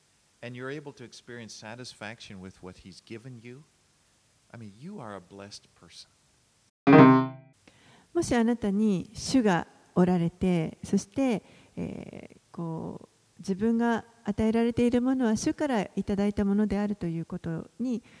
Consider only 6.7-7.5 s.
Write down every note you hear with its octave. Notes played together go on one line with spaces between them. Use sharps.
C#3
D#3
C3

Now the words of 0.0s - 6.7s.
and you're able to experience satisfaction with what He's given you, I mean, you are a blessed person.